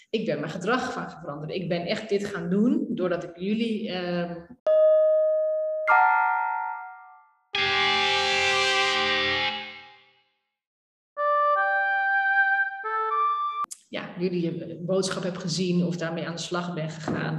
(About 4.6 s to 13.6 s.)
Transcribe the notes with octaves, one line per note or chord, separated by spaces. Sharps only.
D#5
F#5 A5 A#5 D6 F6 C7
G4 C5 G#5
D5
G5
A4
D6